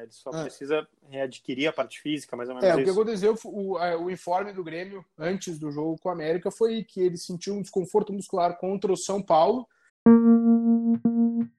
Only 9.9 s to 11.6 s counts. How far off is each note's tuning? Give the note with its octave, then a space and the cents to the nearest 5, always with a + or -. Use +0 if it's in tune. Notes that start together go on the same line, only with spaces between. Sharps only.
A#3 -15
A#3 -5